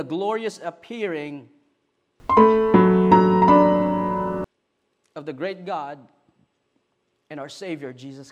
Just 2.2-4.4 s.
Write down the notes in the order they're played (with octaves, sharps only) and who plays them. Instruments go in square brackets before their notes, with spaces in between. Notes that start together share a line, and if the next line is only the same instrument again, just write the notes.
[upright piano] C6
A3 B5
F#3 B5
F#3 A#5
A#5
D4 B5